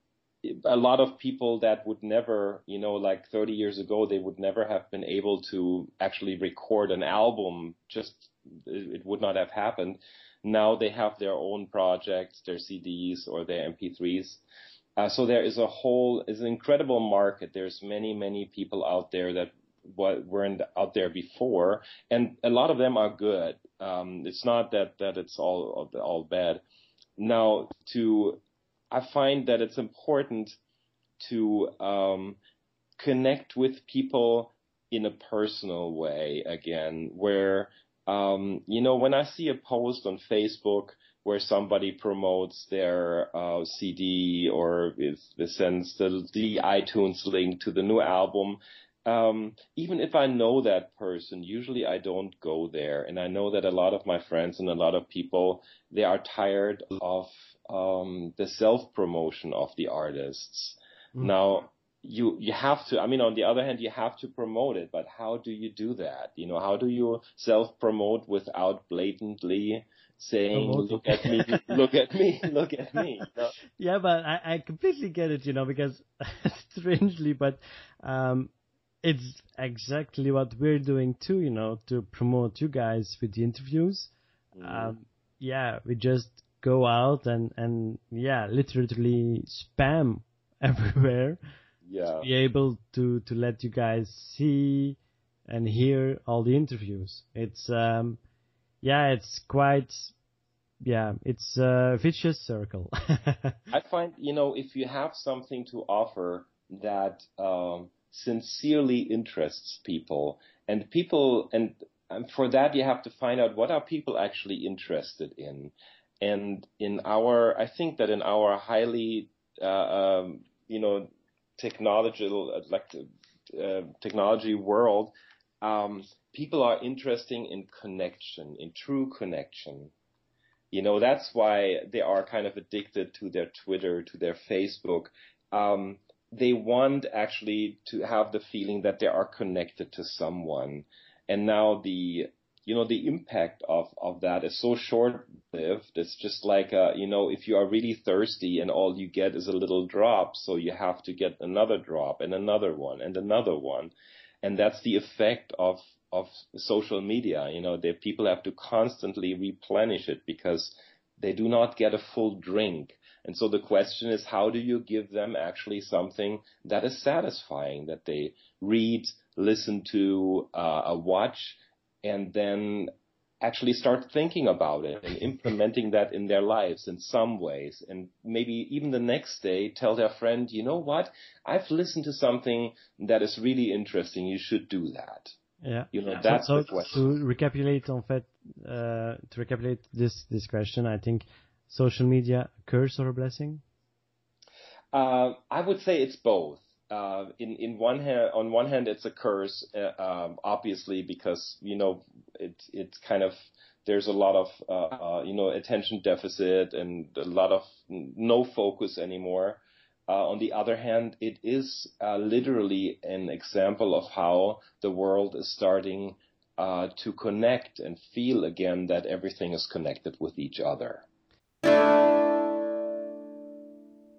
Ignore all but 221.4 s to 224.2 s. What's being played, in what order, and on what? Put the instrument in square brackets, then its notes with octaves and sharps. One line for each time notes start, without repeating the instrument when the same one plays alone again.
[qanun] A3 D4 E4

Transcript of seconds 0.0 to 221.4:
a lot of people that would never, you know, like 30 years ago, they would never have been able to actually record an album. Just, it would not have happened. Now they have their own projects, their CDs or their MP3s. Uh, so there is a whole, is an incredible market. There's many, many people out there that weren't out there before, and a lot of them are good. Um, it's not that that it's all all bad. Now, to I find that it's important to um, connect with people in a personal way again, where um, you know, when I see a post on Facebook where somebody promotes their uh, CD or is, sends the, the iTunes link to the new album, um, even if I know that person, usually I don't go there. And I know that a lot of my friends and a lot of people, they are tired of um, the self promotion of the artists. Mm. Now, you you have to i mean on the other hand you have to promote it but how do you do that you know how do you self promote without blatantly saying look at me look at me look at me yeah but I, I completely get it you know because strangely but um it's exactly what we're doing too you know to promote you guys with the interviews mm. um yeah we just go out and and yeah literally spam everywhere yeah. be able to to let you guys see and hear all the interviews. It's um, yeah, it's quite yeah, it's a vicious circle. I find you know if you have something to offer that um, sincerely interests people, and people and and for that you have to find out what are people actually interested in. And in our, I think that in our highly, uh, um, you know, technological like uh, technology world, um, people are interested in connection, in true connection. You know, that's why they are kind of addicted to their Twitter, to their Facebook. Um, they want actually to have the feeling that they are connected to someone. And now the, you know, the impact of, of that is so short lived. It's just like, uh, you know, if you are really thirsty and all you get is a little drop, so you have to get another drop and another one and another one. And that's the effect of, of social media. You know, the people have to constantly replenish it because they do not get a full drink. And so the question is, how do you give them actually something that is satisfying, that they read, listen to, uh, watch, and then actually start thinking about it and implementing that in their lives in some ways. And maybe even the next day tell their friend, you know what? I've listened to something that is really interesting. You should do that. Yeah. You know, that's so, the question. To recapitulate, en fait, uh, to recapitulate this, this question, I think social media curse or a blessing? Uh, I would say it's both. Uh, in in one hand, on one hand, it's a curse, uh, um, obviously, because you know it it's kind of there's a lot of uh, uh, you know attention deficit and a lot of no focus anymore. Uh, on the other hand, it is uh, literally an example of how the world is starting uh, to connect and feel again that everything is connected with each other.